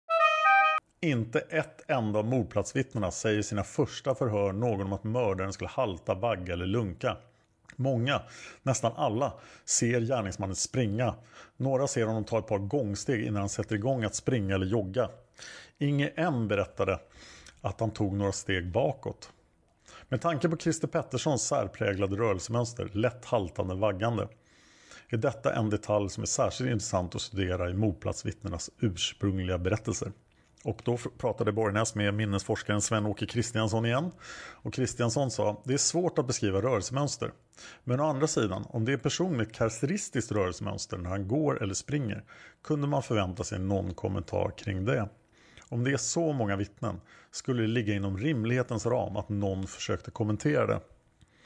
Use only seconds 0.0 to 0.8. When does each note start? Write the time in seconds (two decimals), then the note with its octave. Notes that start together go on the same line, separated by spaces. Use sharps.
0.10 E5
0.20 D#5
0.45 G5
0.62 D#5